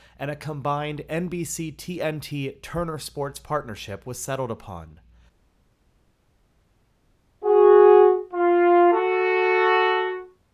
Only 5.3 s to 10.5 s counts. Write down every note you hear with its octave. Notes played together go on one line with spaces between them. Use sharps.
F#4 G#4
F4
F#4 A4